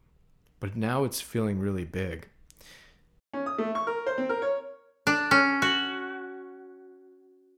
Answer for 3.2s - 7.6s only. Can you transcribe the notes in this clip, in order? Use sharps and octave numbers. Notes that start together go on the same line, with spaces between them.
C#4
D#6
A3
C#6
A#4
C5
C4
A#4
C#5
D4
C#4
F#4